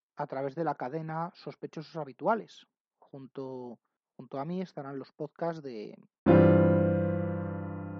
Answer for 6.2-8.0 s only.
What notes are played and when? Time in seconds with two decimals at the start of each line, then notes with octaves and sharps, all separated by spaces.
6.26 G2 E3 G3 C4 F4